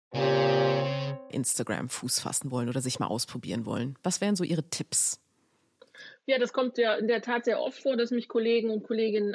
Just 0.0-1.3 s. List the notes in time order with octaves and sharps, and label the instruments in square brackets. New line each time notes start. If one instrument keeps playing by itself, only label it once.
[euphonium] A#2 [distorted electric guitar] C#3 [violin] C4 C#5 [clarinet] G4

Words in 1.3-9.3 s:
Instagram Fuß fassen wollen oder sich mal ausprobieren wollen? Was wären so Ihre Tipps? Ja, das kommt ja in der Tat sehr oft vor, dass mich Kollegen und Kolleginnen